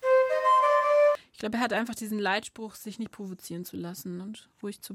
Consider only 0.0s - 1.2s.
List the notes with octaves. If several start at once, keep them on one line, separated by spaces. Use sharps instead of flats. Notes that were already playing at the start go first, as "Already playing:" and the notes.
C5
D#5
C6
D5
D5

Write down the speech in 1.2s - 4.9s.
ich glaube, er hat einfach diesen Leitspruch, sich nicht provozieren zu lassen und ruhig zu